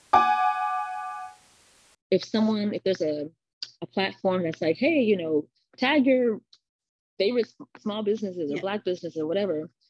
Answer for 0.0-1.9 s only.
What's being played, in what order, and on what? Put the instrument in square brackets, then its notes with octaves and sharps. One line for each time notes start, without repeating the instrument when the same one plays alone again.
[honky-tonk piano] F#5 G#5 D6